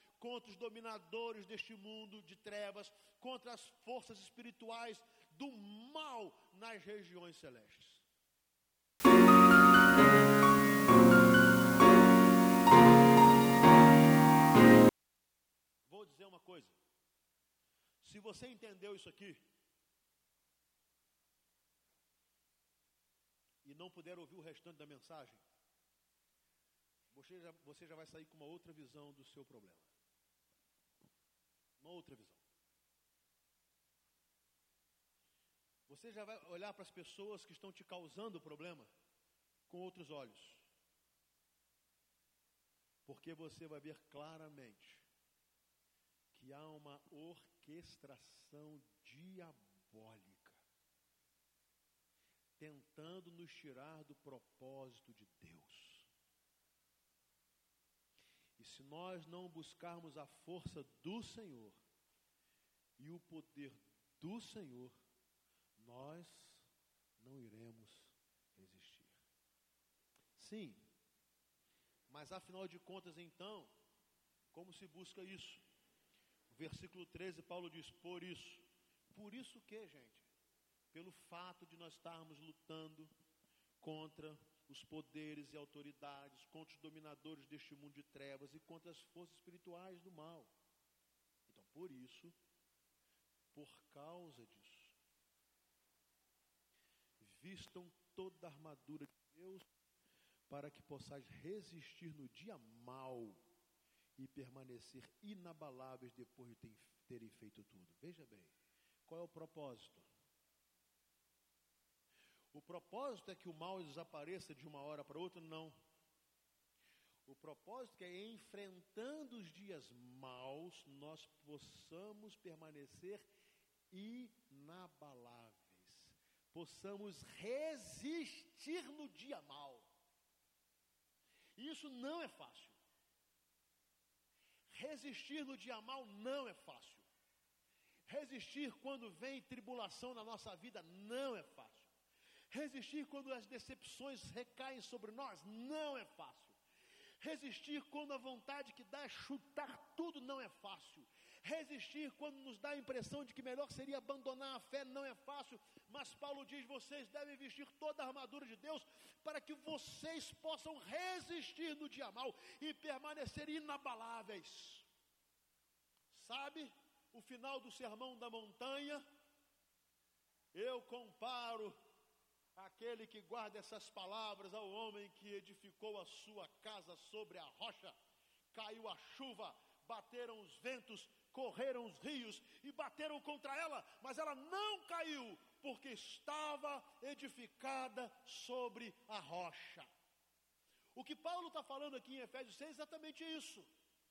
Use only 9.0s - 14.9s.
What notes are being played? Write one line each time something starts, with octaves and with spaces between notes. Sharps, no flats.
F#3 A#3 C#4 F4 C#6
D#6
F6
F#6
C#3 G#3 C#4
C#6
A#2 F#3 C4 C#6
F6
F#6
F#3 A#3 C#4 F4 C#6
A#5
C#3 F3 A#3 F4 C6
A#5
D#3 A#3 C#4 F4
A#2 G#3 C4 D#4